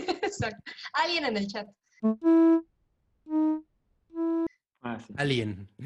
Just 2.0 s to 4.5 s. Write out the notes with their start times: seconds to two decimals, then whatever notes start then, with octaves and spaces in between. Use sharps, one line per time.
2.04 A3
2.24 E4
3.29 D#4
4.13 E4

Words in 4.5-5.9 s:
Ah, sí. Alien,